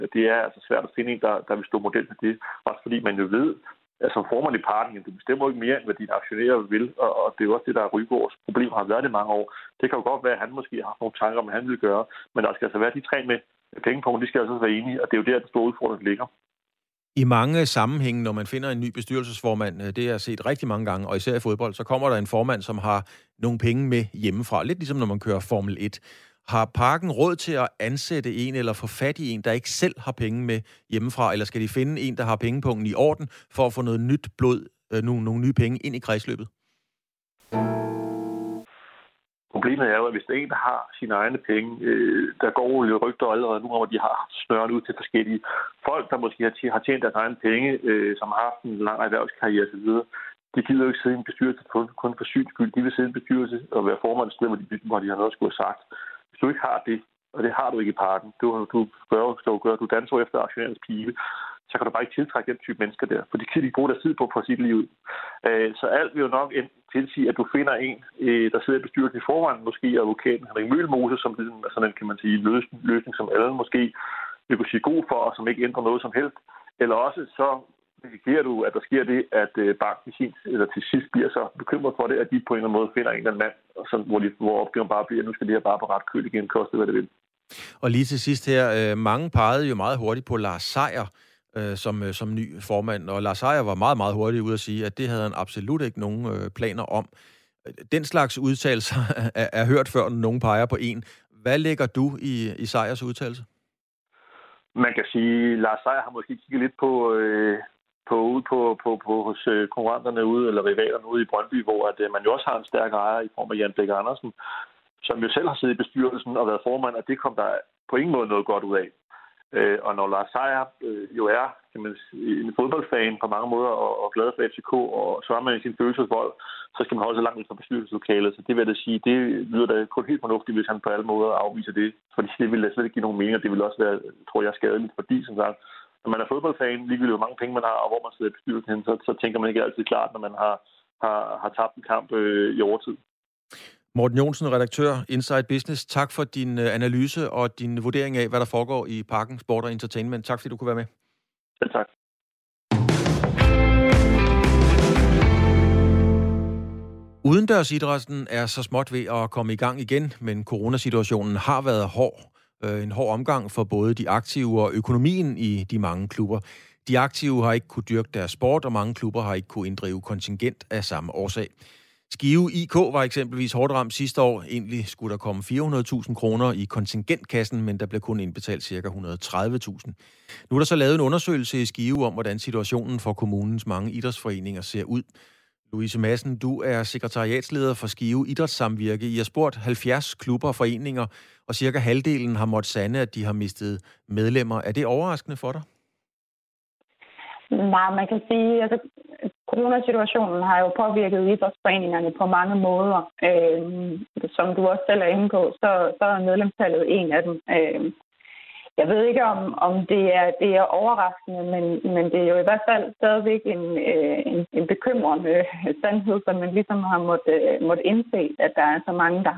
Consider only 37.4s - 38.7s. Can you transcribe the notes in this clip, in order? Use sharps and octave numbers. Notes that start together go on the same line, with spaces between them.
A#2 F#3 A3 E4 F4 G5